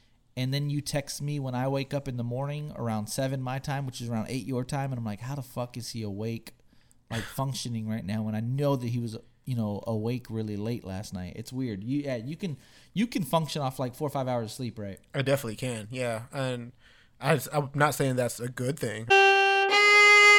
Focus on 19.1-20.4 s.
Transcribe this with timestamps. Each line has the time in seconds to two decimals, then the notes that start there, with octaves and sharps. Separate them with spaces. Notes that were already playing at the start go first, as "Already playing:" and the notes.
Already playing: G4
19.71 G#4